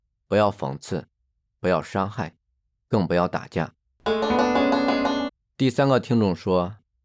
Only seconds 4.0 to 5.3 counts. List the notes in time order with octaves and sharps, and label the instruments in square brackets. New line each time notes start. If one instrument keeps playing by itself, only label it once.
[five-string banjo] G#3 [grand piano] A3
[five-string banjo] D4
[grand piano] B3
[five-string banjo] D4
[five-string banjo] G#3 [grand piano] C#4
[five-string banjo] D4
G#3
D4